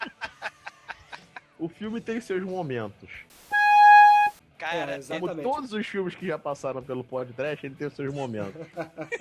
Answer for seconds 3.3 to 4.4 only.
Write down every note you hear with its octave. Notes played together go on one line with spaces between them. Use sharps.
G#5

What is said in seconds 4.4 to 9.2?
Cara, É, é. Como todos os filmes que já passaram pelo podcast, ele tem os seus momentos.